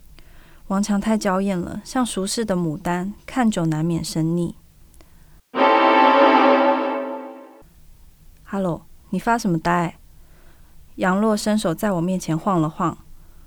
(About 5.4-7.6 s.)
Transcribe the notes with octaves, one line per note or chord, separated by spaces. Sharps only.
C4 C#4 D#4 E4 G4 A4